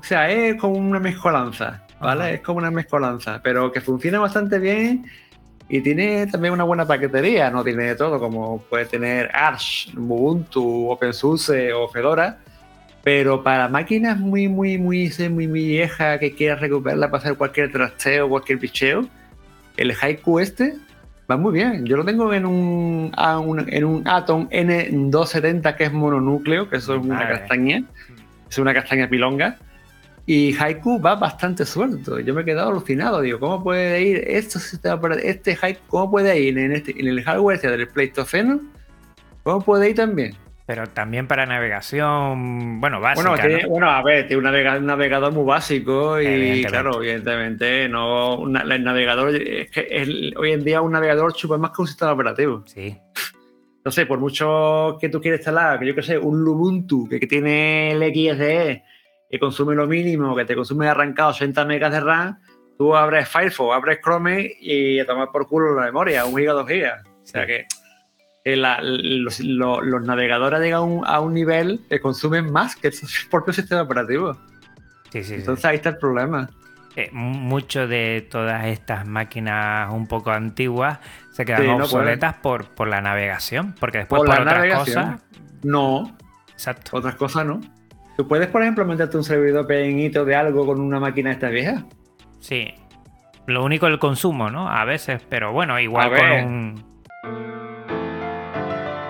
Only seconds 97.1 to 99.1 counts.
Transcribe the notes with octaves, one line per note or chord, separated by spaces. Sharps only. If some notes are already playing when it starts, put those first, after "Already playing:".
Already playing: F5
A#2 A3
F2 E3 A3
F5
G2 D3 F3 E5
E5
D5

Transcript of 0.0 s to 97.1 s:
O sea, es como una mezcolanza, ¿vale? Es como una mezcolanza, pero que funciona bastante bien y tiene también una buena paquetería, no tiene de todo, como puede tener Arch, Ubuntu, OpenSUSE o Fedora pero para máquinas muy, muy, muy, muy, muy viejas que quieras recuperarla para hacer cualquier trasteo, cualquier picheo, el Haiku este va muy bien. Yo lo tengo en un, en un Atom N270 que es mononúcleo, que eso es una castaña, es una castaña pilonga. Y Haiku va bastante suelto. Yo me he quedado alucinado. Digo, ¿cómo puede ir esto, este Haiku, cómo puede ir en, este, en el hardware este del Pleistoceno? ¿Cómo puede ir también? Pero también para navegación, bueno, básica. Bueno, bueno a ver, tiene un navegador, muy básico y claro, evidentemente no el navegador es que hoy en día un navegador chupa más que un sistema operativo. Sí. No sé, por mucho que tú quieras instalar, que yo qué sé, un Lubuntu que, tiene el XDE, que consume lo mínimo, que te consume arrancado 80 megas de RAM, tú abres Firefox, abres Chrome y a tomar por culo la memoria, un giga, dos gigas. O sea que los, navegadores llegan a un, nivel que consumen más que el propio sistema operativo. Entonces ahí está el problema. Eh, mucho de todas estas máquinas un poco antiguas se quedan obsoletas por, por la navegación, porque después por, otras cosas. No. Exacto. Otras cosas no. ¿Tú puedes, por ejemplo, meterte un servidor pequeñito de algo con una máquina esta vieja? Sí. Lo único el consumo, ¿no? A veces, pero bueno, igual con un